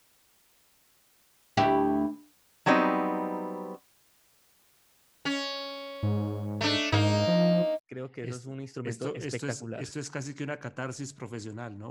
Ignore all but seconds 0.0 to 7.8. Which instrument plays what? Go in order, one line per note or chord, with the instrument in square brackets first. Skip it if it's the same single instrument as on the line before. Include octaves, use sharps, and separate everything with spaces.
[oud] D2 E4 G4
[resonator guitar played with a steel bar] F#3 G3 B3 C4 D#4
[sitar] C#4
[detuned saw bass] G#2
[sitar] A3 D4
[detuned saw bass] G#2 [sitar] A#3 D#4
[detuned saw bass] F3